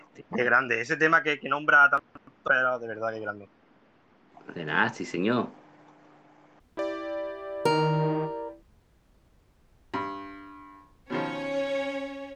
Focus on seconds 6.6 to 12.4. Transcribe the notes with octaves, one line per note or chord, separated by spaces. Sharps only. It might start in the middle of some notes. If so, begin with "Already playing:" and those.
E4 G4 D5
D#3 A#4
G2
B2 D#3 F3 C#4 C#5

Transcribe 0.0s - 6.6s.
Qué grande. Ese tema que, que nombra tanto, pero de verdad que grande. De Nats, sí, señor.